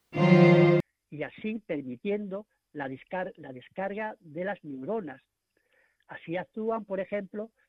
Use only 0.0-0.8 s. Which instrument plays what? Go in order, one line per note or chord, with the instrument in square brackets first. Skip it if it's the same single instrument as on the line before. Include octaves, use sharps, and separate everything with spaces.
[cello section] D#3 F3 F#3 F4 C5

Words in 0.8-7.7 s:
y así permitiendo la, descarga de las neuronas. Así actúan, por ejemplo,